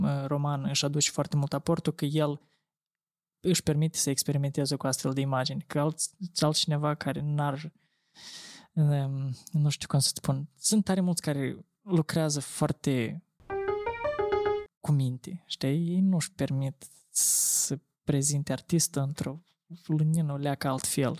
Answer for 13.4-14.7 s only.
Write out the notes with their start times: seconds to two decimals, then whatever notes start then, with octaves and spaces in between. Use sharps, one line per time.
13.50 G4
13.68 G#4
13.86 A#4
14.04 D5
14.19 G#4
14.32 G#4
14.46 G#4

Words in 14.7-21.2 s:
cu minte, știi? Ei nu-și permit să prezinte artistul într-o lunină o leacă altfel.